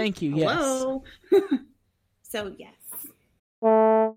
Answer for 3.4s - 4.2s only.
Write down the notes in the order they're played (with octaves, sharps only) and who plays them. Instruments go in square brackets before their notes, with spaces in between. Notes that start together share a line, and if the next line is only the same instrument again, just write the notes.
[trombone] A3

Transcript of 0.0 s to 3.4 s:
Thank you. Hello. Yes. so yes.